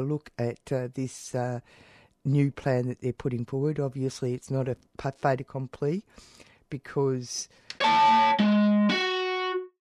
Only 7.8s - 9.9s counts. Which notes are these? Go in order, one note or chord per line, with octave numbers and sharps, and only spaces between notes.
C#5 A5
G#3
F#4